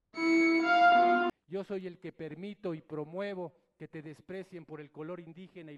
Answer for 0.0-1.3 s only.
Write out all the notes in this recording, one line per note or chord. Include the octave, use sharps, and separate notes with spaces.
E4 C#7
F5
B3 F4